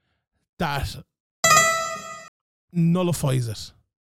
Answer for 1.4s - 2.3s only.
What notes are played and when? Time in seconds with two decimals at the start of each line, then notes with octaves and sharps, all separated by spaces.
1.44 E5
1.50 D#5
1.57 E5